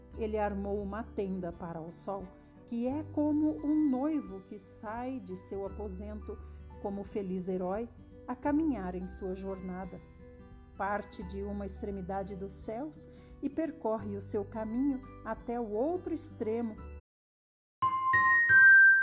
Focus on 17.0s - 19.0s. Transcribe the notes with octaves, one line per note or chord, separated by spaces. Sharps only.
C6
A#6
G6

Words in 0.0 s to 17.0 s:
ele armou uma tenda para o sol que é como um noivo que sai de seu aposento como feliz herói a caminhar em sua jornada. Parte de uma extremidade dos céus e percorre o seu caminho até o outro extremo,